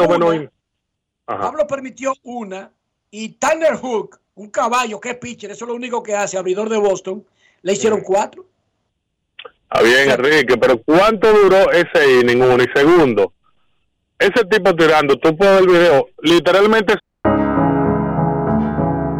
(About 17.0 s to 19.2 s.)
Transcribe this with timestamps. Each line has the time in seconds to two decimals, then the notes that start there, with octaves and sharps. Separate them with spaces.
17.25 C#2 C#4 D#4
17.56 C#3 E3
17.85 C#2
18.17 C#3 E3
18.47 D2
18.78 C#3 E3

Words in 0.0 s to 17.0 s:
noveno una. Pablo permitió una y Tanner Hook, un caballo que es pitcher, eso es lo único que hace, abridor de Boston, le hicieron cuatro. Está bien, Enrique, pero ¿cuánto duró ese inning? Uno y segundo. Ese tipo tirando, tú puedes ver el video, literalmente